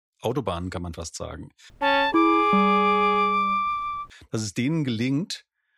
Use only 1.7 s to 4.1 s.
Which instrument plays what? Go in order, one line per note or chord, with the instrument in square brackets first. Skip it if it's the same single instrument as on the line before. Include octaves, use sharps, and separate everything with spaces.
[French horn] C#4 [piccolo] A5
[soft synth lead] E4 [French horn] G#4 [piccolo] D6
[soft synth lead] G3